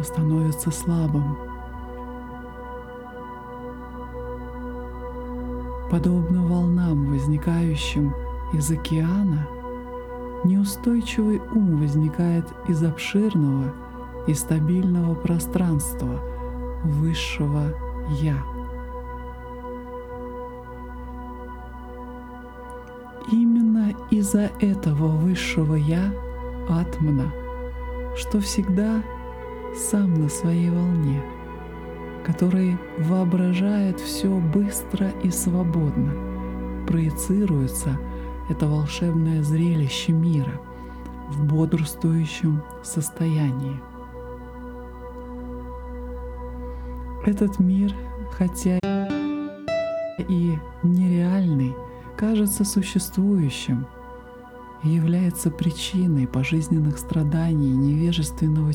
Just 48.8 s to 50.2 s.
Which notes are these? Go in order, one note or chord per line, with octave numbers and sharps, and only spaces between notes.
G3
D4
E5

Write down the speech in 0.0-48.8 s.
становится слабым. Подобно волнам, возникающим из океана, неустойчивый ум возникает из обширного и стабильного пространства высшего «Я». Именно из-за этого высшего «Я» Атмана, что всегда сам на своей волне, который воображает все быстро и свободно, проецируется это волшебное зрелище мира в бодрствующем состоянии. Этот мир, хотя